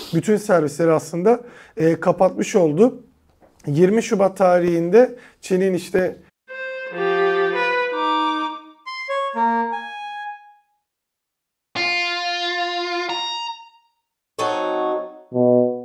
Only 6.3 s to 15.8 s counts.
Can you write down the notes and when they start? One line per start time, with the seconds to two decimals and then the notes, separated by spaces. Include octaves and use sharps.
6.50 C5
6.93 F3 G4
7.55 B4
7.93 D#4 D6
8.86 C6
9.09 C#5
9.35 A#3
9.72 G#5
11.77 F4
13.09 A#5
14.39 F#3 C4 D#4 F#4 A4 C#5
15.34 B2